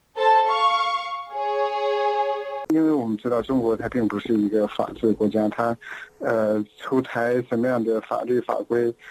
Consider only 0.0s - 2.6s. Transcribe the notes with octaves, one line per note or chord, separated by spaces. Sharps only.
A4 C5 A5
F5 C#6
G#4 C#5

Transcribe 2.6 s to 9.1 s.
因为我们知道，中国它并不是一个法治国家，它，呃，出台什么样的法律法规，